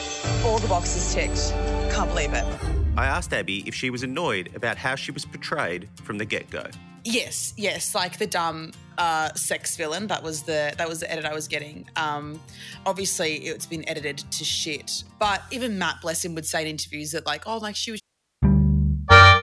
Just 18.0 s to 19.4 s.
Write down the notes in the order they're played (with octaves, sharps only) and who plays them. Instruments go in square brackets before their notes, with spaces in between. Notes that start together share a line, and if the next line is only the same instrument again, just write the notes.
[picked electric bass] D2 G3
[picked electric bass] F#2 [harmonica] A#4 D5 G5